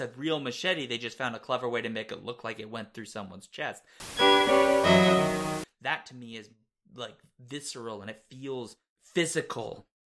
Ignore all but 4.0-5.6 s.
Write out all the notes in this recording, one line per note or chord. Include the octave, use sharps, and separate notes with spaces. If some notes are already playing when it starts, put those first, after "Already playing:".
D4 G4 B4 G#6
C#4 G4 B4 C#5 D5
F#2 E3 F#3 D#5 E5
D#3